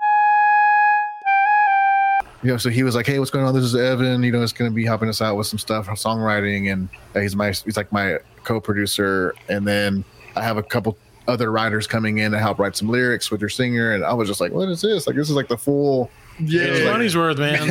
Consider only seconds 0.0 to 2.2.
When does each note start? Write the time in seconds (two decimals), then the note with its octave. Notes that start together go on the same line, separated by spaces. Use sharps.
0.01 G#5
1.26 G5
1.46 G#5
1.67 G5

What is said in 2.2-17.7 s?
you know, so he was like, hey, what's going on? This is Evan. You know, it's going to be helping us out with some stuff, songwriting, and uh, he's my he's like my co-producer, and then I have a couple other writers coming in to help write some lyrics with your singer, and I was just like, what is this? Like this is like the full yeah, It's money's worth, man.